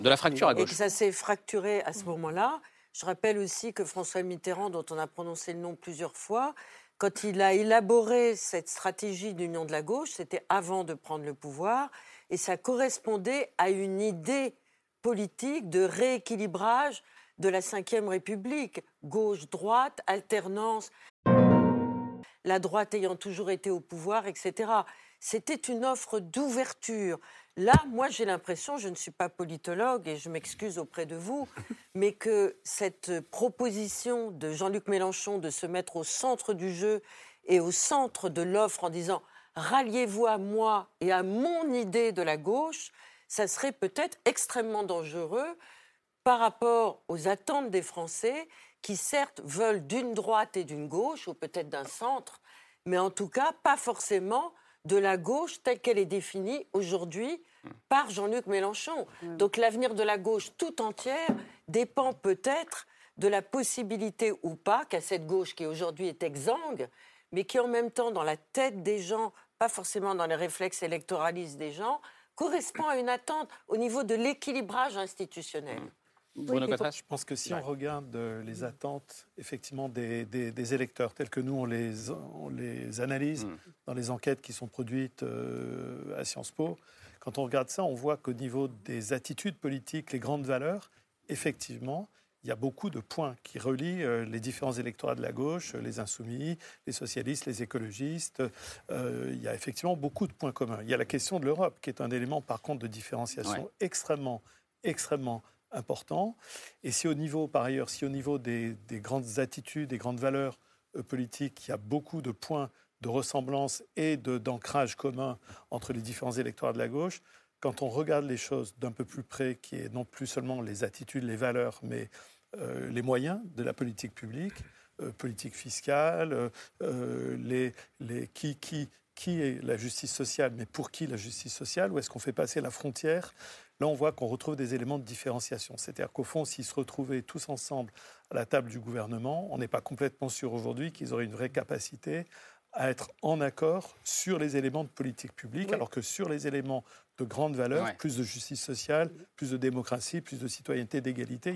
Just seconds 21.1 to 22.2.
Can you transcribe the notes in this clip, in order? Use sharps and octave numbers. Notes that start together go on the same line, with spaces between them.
B2 F#3 A#3 C5
B4
A#4